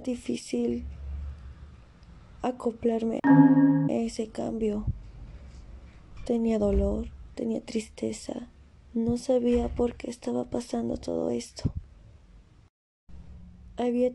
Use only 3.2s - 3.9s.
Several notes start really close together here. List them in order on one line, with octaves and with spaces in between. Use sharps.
C#4 C4 D#3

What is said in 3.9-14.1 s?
a ese cambio. Tenía dolor, tenía tristeza, no sabía por qué estaba pasando todo esto. Había